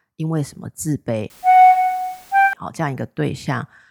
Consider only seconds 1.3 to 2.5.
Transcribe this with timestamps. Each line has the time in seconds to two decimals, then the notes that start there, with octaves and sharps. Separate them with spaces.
1.44 F#5
2.32 G5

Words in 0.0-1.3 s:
因为什么自卑？